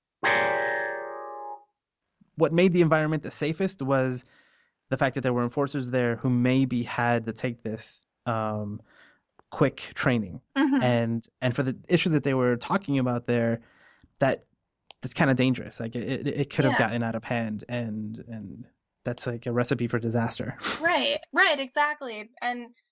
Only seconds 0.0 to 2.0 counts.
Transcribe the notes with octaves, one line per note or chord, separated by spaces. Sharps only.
F4 G4 G#4 A#4 C#5 D5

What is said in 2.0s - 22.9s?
what made the environment the safest was the fact that there were enforcers there who maybe had to take this um, quick training mm-hmm. and and for the issues that they were talking about there that that's kind of dangerous like it, it could have yeah. gotten out of hand and and that's like a recipe for disaster right right exactly and